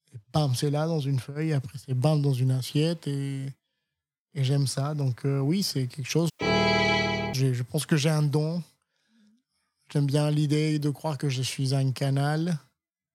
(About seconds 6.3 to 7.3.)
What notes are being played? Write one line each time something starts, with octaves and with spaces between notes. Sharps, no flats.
D#1 E4 G#4